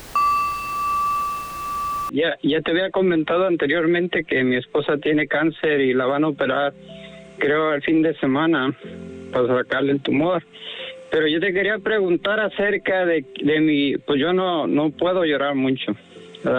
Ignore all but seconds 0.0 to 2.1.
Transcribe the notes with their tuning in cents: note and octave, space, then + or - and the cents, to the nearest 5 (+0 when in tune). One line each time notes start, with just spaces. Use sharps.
D6 -20